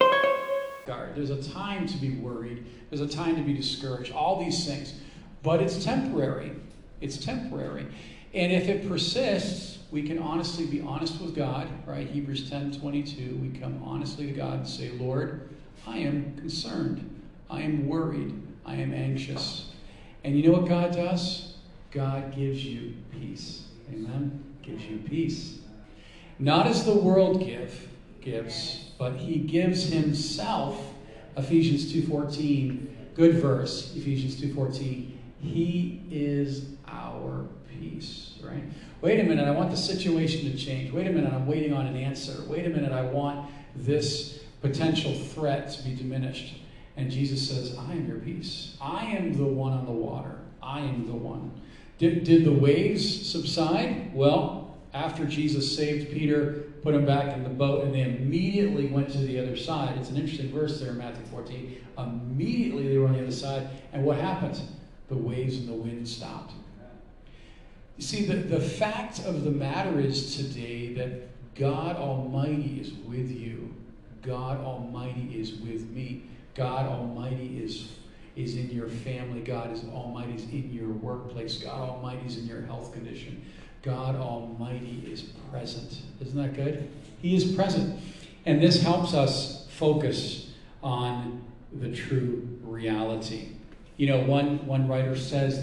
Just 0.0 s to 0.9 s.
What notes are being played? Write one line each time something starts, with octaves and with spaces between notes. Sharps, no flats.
C5
C#5
C#5